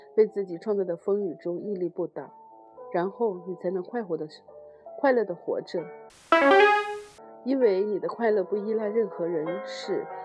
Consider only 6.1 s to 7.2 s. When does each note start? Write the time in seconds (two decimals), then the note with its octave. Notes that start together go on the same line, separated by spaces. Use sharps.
6.32 E4
6.41 C#4
6.51 G4
6.60 G#4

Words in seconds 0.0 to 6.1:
被自己创造的风雨中屹立不倒，然后你才能快活的、快乐的活着。